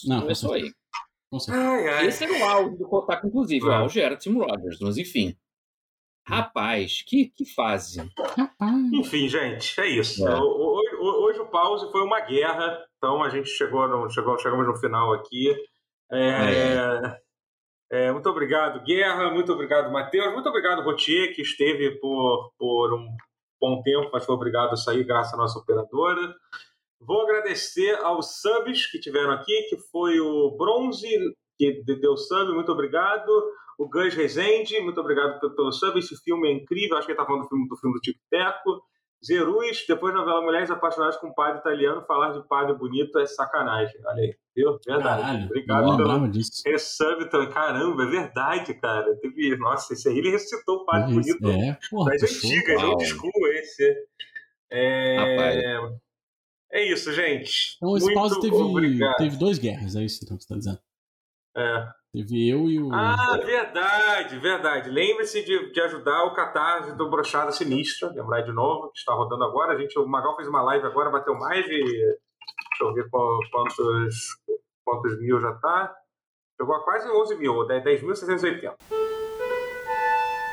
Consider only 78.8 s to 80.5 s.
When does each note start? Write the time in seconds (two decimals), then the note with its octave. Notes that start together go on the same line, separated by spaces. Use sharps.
78.91 A4
79.40 B4
79.88 B4 A5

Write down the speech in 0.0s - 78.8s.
Não, Começou aí. Ai, ai. Esse era o auge do Kotaku, inclusive. É. O auge era Tim Rogers, mas enfim. Rapaz, que, que fase. Enfim, gente, é isso. É. Hoje, hoje, o pause foi uma guerra, então a gente chegou no, chegou, chegamos no final aqui. É, é. Muito obrigado, Guerra. Muito obrigado, Matheus. Muito obrigado, Rotier, que esteve por, por um bom tempo, mas foi obrigado a sair graças à nossa operadora. Vou agradecer aos subs que tiveram aqui, que foi o Bronze, que deu sub, muito obrigado. O Gus Rezende, muito obrigado pelo sub. Esse filme é incrível, acho que ele está falando do filme do filme do Tic Teco. Zerus, depois novela Mulheres Apaixonadas com Padre Italiano, falar de padre bonito é sacanagem. Olha aí, viu? Verdade. Caralho, Obrigado pelo resub também. Caramba, é verdade, cara. Teve... Nossa, esse aí ele ressuscitou o padre bonito. É, porra, das antigas, não desculpa esse. É... é isso, gente. Então, o Spouse teve, teve duas guerras, é isso então que você está dizendo. É. Teve eu e o. Ah, verdade, verdade. Lembre-se de, de ajudar o Catarse do Brochada Sinistra. Lembrar de novo, que está rodando agora. A gente, o Magal fez uma live agora, bateu mais de. Deixa eu ver quantos, quantos mil já tá. Chegou a quase 11 mil, 10.680.